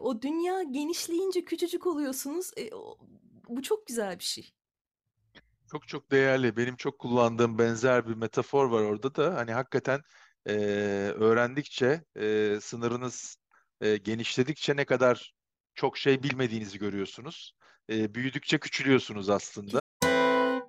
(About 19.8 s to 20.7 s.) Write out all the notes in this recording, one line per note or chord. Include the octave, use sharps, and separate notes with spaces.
A2 E3 C4 B4 B5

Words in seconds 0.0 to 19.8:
O dünya genişleyince küçücük oluyorsunuz. E, o- bu çok güzel bir şey. Çok çok değerli. Benim çok kullandığım benzer bir metafor var orada da. Hani hakikaten e, öğrendikçe e, sınırınız e, genişledikçe ne kadar çok şey bilmediğinizi görüyorsunuz. E, büyüdükçe küçülüyorsunuz aslında.